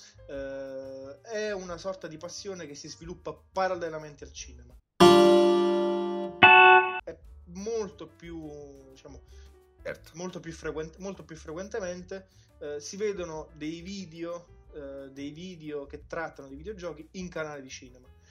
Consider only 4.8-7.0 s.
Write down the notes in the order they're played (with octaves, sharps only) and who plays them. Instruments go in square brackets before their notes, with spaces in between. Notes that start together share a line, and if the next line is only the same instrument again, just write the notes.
[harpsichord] G3 D4 F4
[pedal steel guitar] F#4 A5